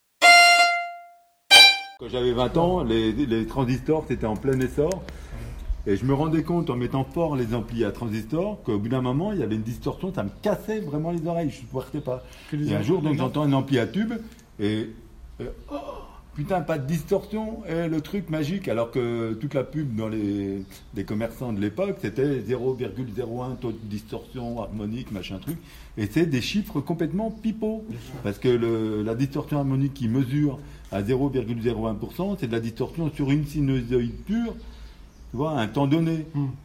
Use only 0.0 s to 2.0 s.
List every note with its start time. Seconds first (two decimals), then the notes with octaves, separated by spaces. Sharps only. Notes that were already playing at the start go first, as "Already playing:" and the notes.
0.22 F5
1.51 G5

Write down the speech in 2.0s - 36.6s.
Quand j'avais 20 ans, les, les transistors c'était en plein essor. Et je me rendais compte en mettant fort les amplis à transistors qu'au bout d'un moment il y avait une distorsion, ça me cassait vraiment les oreilles, je ne supportais pas. Et un jour donc j'entends un ampli à tube et, et, oh, putain pas de distorsion et le truc magique alors que toute la pub dans les, les commerçants de l'époque c'était 0,01 taux de distorsion harmonique machin truc et c'est des chiffres complètement pipeaux parce que le, la distorsion harmonique qui mesure à 0,01%, c'est de la distorsion sur une sinusoïde pure, tu vois, à un temps donné, Hmm.